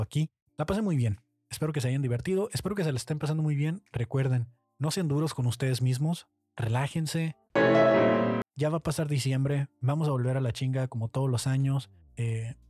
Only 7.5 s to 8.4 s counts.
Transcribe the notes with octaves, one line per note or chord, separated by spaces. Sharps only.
C3 E3 A3 C#4 C#5
E5
A#2 G3 C4 D#4